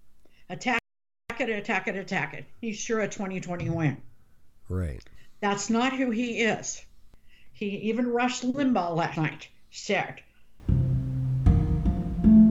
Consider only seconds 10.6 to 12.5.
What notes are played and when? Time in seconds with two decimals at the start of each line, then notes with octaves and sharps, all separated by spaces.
10.69 C3
11.46 D#3
11.85 F3
12.24 A3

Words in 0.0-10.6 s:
Attack it, attack it, attack it. He's sure a 2020 win. right. That's not who he is. He even Rush Limbaugh last night said